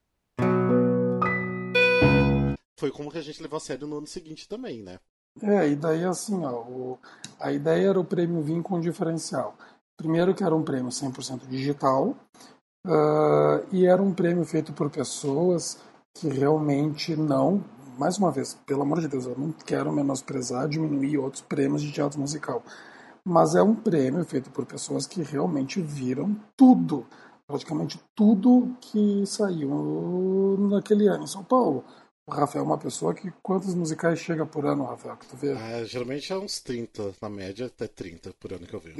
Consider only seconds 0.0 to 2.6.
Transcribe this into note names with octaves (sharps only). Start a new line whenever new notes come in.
B2 F#3
B3
D#6 B6
B4
C#2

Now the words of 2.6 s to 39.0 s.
Foi como que a gente levou a sério no ano seguinte também, né? É, e daí assim, ó, o, a ideia era o prêmio vir com um diferencial. Primeiro que era um prêmio 100% digital, uh, e era um prêmio feito por pessoas que realmente não, mais uma vez, pelo amor de Deus, eu não quero menosprezar, diminuir outros prêmios de teatro musical. Mas é um prêmio feito por pessoas que realmente viram tudo, praticamente tudo que saiu naquele ano em São Paulo. O Rafael é uma pessoa que. Quantos musicais chega por ano, Rafael? Que tu vê? Ah, geralmente é uns 30, na média, até 30 por ano que eu vejo.